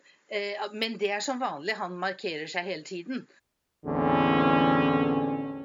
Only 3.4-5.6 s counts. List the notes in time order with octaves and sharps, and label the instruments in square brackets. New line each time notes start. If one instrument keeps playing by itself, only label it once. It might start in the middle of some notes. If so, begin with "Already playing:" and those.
[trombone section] A1 E2 D3 A3 C4 C#4